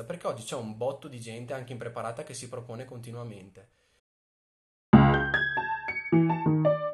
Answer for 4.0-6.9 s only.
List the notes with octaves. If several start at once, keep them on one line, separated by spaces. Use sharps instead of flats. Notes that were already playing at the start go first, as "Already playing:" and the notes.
C#2
G6
G#6
A5
C#7
E3
A5
D#3
D5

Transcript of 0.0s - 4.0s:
Perché oggi c'è un botto di gente anche impreparata che si propone continuamente.